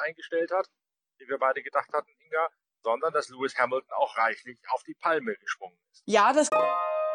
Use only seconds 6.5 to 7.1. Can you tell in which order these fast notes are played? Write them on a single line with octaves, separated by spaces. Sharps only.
D#5 A5 C5 F5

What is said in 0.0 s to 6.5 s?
eingestellt hat, den wir beide gedacht hatten, Inga, sondern dass Lewis Hamilton auch reichlich auf die Palme gesprungen ist. Ja, das